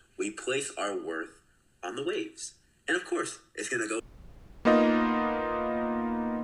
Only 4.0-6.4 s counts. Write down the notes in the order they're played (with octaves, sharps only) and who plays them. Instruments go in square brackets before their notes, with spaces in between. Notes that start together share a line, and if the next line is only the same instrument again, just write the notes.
[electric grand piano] A#3 B3 D#4 F4 D#5